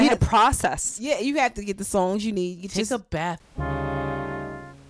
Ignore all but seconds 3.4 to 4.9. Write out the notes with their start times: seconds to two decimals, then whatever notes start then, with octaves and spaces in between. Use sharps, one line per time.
3.58 D2 C#3 G3 A3 D#4 F4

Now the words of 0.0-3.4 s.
I need to process. Yeah, you have to get the songs you need. You Take just a bath.